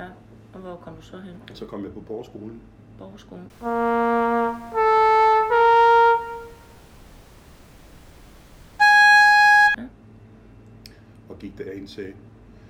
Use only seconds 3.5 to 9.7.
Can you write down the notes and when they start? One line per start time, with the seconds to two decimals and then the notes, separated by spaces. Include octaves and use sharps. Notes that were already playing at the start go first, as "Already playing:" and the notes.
3.64 A#3
4.74 A4
5.51 A#4
8.80 G#5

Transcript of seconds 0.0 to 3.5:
Ja. Og hvor kom du så hen? Så kom jeg på Borgskolen Borgerskolen?